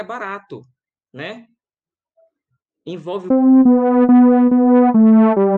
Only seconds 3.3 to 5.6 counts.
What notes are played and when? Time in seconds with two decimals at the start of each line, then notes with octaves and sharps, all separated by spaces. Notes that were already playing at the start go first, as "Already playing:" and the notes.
Already playing: C4
3.65 B3
4.09 B3
4.51 B3
4.94 A3
5.36 G3